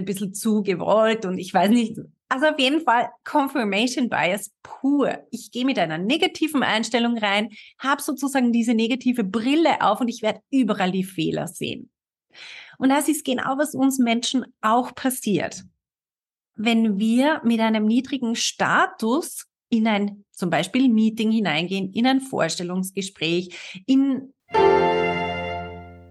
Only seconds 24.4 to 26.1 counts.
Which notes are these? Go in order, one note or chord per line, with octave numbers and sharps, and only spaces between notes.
F2 F4 G4 A4 F5 G6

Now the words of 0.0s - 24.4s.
bisschen zu gewollt und ich weiß nicht. Also auf jeden Fall Confirmation Bias pur. Ich gehe mit einer negativen Einstellung rein, habe sozusagen diese negative Brille auf und ich werde überall die Fehler sehen. Und das ist genau, was uns Menschen auch passiert. Wenn wir mit einem niedrigen Status in ein zum Beispiel Meeting hineingehen, in ein Vorstellungsgespräch, in